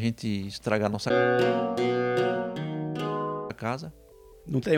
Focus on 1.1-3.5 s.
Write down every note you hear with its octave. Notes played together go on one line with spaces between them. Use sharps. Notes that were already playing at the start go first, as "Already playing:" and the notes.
Already playing: B2 C#4
F#3 A#3
B2
F#3 A#3
D#3
G#3 B3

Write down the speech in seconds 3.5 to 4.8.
casa, não tem